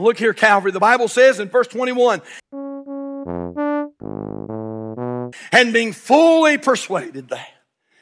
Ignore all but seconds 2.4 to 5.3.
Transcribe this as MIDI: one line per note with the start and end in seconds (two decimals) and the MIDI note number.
2.53 2.80 61
2.87 3.23 61
3.26 3.49 41
3.57 3.83 62
4.01 4.45 32
4.49 4.93 45
4.97 5.26 47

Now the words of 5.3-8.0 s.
and being fully persuaded that